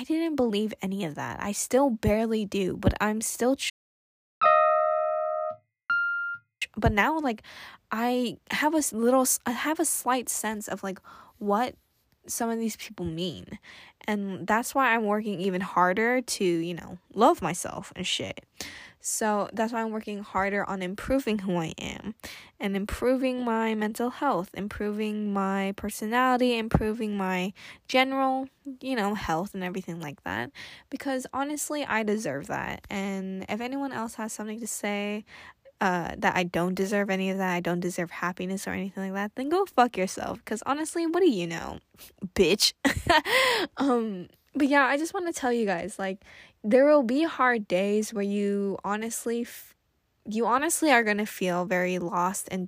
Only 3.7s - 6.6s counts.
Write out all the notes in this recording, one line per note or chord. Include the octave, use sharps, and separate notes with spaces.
D#5 F5 D#6 E6
F6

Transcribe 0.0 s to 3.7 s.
didn't believe any of that. I still barely do, but I'm still